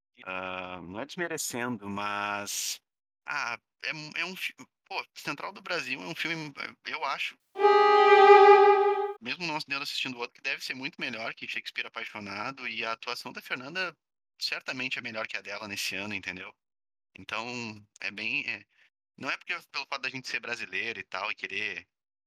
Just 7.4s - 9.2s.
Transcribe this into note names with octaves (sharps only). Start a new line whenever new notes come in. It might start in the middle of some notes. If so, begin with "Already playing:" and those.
G4 G#4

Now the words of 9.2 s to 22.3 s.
mesmo não assistindo o outro, que deve ser muito melhor que Shakespeare Apaixonado, e a atuação da Fernanda certamente é melhor que a dela nesse ano, entendeu? Então, é bem. é- Não é porque pelo fato da gente ser brasileiro e tal, e querer